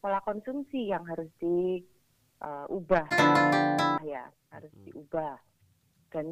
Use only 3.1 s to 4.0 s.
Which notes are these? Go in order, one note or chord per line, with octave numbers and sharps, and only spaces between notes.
F4
D3 F3 B3 D4 E4
F4
G4
E4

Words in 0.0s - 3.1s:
pola konsumsi yang harus diubah